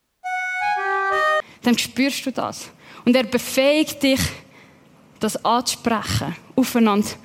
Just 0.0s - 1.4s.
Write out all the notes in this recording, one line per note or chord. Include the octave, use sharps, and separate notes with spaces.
F#5
G#5
G4
D#5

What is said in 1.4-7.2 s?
dann spürst du das. Und er befähigt dich, das anzusprechen, aufeinander